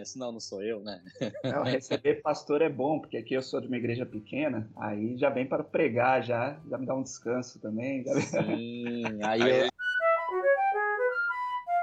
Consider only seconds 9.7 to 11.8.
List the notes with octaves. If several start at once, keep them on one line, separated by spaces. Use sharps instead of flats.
F#6
E5
B5
F#4
C#5
G5
G#4
B4
F6
B5
F5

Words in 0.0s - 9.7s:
Senão não sou eu, né? Não, receber pastor é bom, porque aqui eu sou de uma igreja pequena, aí já vem para pregar, já, já me dá um descanso também, já, Sim, aí, Aí eu,